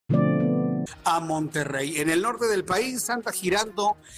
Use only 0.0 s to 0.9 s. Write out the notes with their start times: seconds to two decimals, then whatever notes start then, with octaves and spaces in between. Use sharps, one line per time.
0.09 B2 D3 F3 A3 C4 D5
0.40 B3